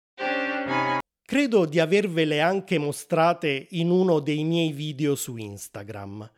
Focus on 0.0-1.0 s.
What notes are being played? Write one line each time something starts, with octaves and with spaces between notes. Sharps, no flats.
C#4 D4 G4 C5
C3 D#4 C#5 F5 G#5 B5